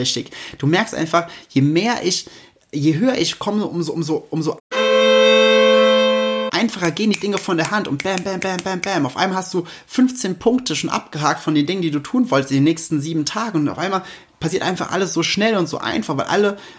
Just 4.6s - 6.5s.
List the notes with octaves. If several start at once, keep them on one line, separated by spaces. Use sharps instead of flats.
A3 C5